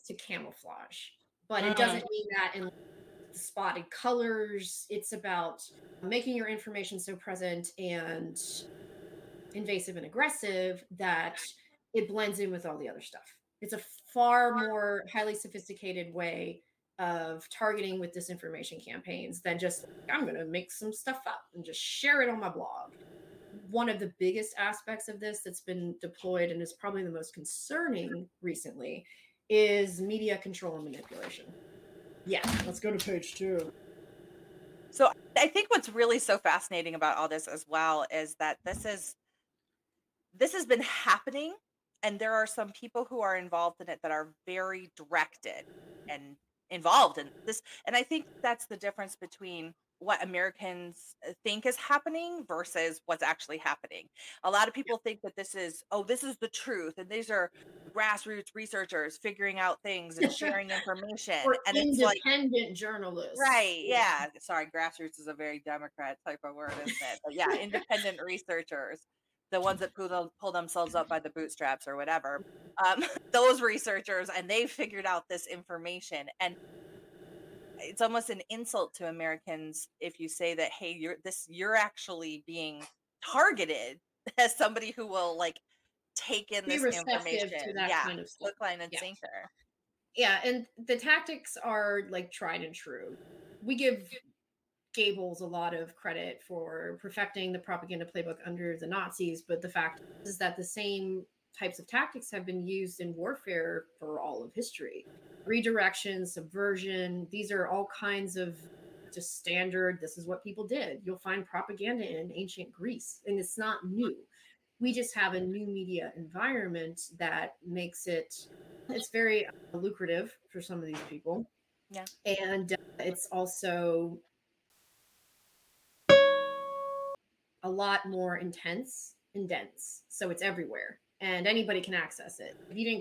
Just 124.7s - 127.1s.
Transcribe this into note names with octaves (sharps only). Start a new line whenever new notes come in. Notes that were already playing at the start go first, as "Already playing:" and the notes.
C#5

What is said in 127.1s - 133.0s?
a lot more intense and dense. So it's everywhere and anybody can access it. If you didn't